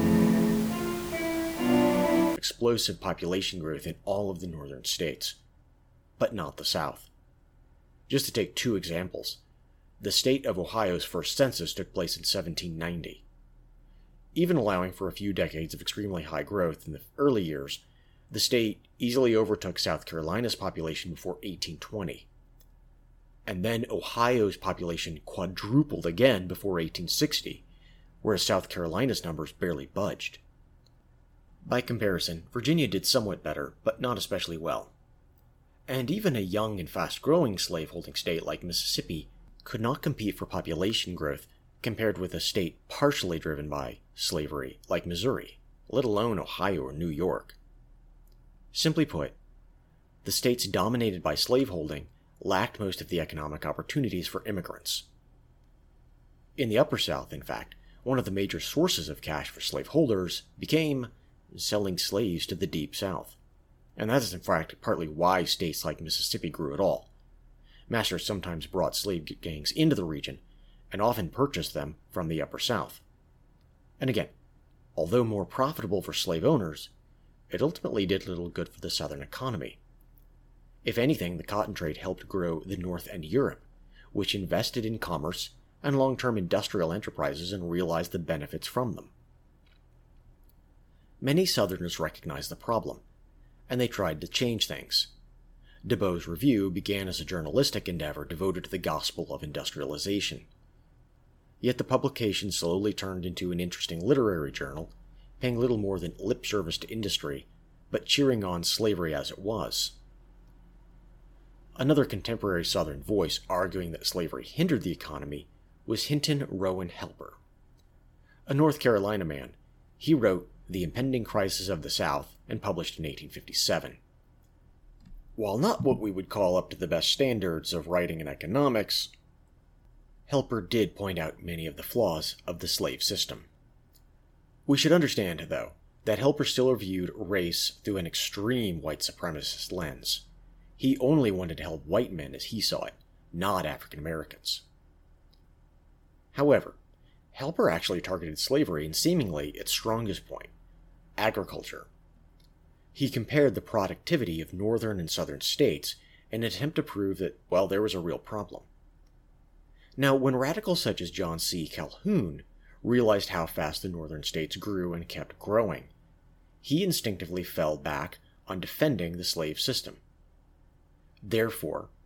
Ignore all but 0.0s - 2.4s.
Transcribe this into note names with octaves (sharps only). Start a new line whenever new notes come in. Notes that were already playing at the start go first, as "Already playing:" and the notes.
Already playing: F2 C#3 E3 A3
F4
E4
B2 F#3 B3 D4 F4
E4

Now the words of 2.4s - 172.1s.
explosive population growth in all of the northern states, but not the South. Just to take two examples, the state of Ohio's first census took place in 1790. Even allowing for a few decades of extremely high growth in the early years, the state easily overtook South Carolina's population before 1820. And then Ohio's population quadrupled again before 1860, whereas South Carolina's numbers barely budged. By comparison, Virginia did somewhat better, but not especially well. And even a young and fast growing slaveholding state like Mississippi could not compete for population growth compared with a state partially driven by slavery like Missouri, let alone Ohio or New York. Simply put, the states dominated by slaveholding lacked most of the economic opportunities for immigrants. In the Upper South, in fact, one of the major sources of cash for slaveholders became selling slaves to the Deep South. And that is in fact partly why states like Mississippi grew at all. Masters sometimes brought slave gangs into the region, and often purchased them from the Upper South. And again, although more profitable for slave owners, it ultimately did little good for the Southern economy. If anything, the cotton trade helped grow the North and Europe, which invested in commerce and long term industrial enterprises and realize the benefits from them. Many Southerners recognized the problem, and they tried to change things. DeBow's Review began as a journalistic endeavor devoted to the gospel of industrialization. Yet the publication slowly turned into an interesting literary journal, paying little more than lip service to industry, but cheering on slavery as it was. Another contemporary Southern voice arguing that slavery hindered the economy was Hinton Rowan Helper. A North Carolina man, he wrote The Impending Crisis of the South and published in 1857. While not what we would call up to the best standards of writing and economics, Helper did point out many of the flaws of the slave system. We should understand, though, that Helper still viewed race through an extreme white supremacist lens. He only wanted to help white men as he saw it, not African Americans. However, Helper actually targeted slavery in seemingly its strongest point agriculture. He compared the productivity of northern and southern states in an attempt to prove that, well, there was a real problem. Now, when radicals such as John C. Calhoun realized how fast the northern states grew and kept growing, he instinctively fell back on defending the slave system. Therefore,